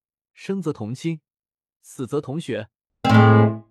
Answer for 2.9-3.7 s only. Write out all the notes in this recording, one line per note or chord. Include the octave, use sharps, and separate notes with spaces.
A2 G#3 C4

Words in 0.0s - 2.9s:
生则同亲，死则同穴，